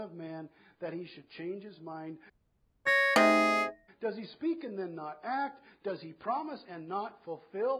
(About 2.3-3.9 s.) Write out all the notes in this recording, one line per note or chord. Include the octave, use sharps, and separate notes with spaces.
C#5 A#6
C3 A3 D#4 G#4 D#5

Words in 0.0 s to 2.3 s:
of man that he should change his mind.